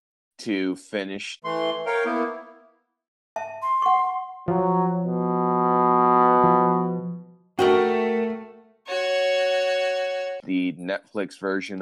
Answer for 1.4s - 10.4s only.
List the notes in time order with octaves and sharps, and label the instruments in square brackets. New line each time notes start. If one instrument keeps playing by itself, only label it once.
[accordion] E3 A3 C6
A#4 C#5 F5 G5
A#3 B3 E4
[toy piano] E5 A5
[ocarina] C6
[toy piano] F#5 C#6
[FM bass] F3 [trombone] F#3
[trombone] B2
[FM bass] F3
[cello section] A3 [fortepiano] F#4 [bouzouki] A#4 F#5 G5
[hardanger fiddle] F#4 C#5